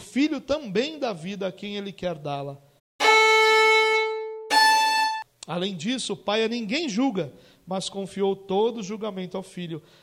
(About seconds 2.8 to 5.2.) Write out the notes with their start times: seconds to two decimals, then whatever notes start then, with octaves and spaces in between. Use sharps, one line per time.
3.00 A4
4.51 A5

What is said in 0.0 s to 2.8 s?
Filho também dá vida a quem ele quer dá-la.